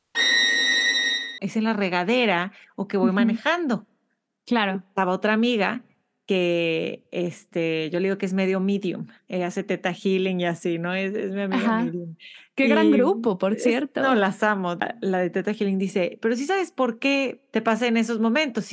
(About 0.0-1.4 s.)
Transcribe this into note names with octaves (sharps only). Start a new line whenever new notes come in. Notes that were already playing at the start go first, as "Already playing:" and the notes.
A#6 B6